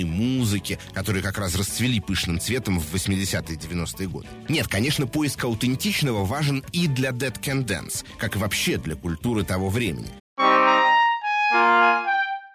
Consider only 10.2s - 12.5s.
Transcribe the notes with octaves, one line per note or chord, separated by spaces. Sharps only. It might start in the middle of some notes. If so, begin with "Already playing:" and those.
G3 C4 D#4 G4 C#6
A#5
G#5
A#3 F4
G#5
G5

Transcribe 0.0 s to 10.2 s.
музыки, которые как раз расцвели пышным цветом в 80-е и 90-е годы. Нет, конечно, поиск аутентичного важен и для Dead Can Dance, как и вообще для культуры того времени.